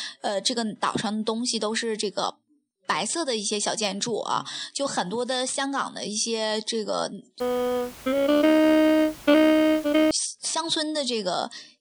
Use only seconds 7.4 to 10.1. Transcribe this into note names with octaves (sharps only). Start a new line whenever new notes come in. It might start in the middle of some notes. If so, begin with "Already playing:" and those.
Already playing: B3
C4
C#4
D4
D#4
D4
D#4
D4
D#4